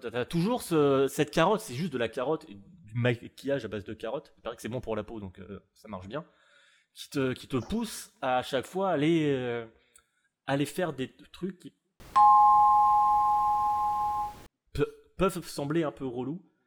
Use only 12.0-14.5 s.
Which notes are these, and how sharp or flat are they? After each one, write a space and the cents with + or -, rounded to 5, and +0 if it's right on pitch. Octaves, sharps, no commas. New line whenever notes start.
G#5 +10 C6 +20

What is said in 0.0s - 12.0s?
T'as toujours ce- cette carotte, c'est juste de la carotte, du maquillage à base de carottes. Il paraît que c'est bon pour la peau, donc ça marche bien. Qui te, qui te pousse à, à chaque fois aller, euh, aller faire des trucs qui